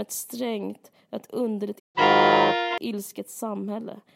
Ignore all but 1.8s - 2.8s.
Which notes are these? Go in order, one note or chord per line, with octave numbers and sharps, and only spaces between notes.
G#2 D#3 F#3 F4 A#4 B5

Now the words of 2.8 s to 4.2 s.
ilsket samhälle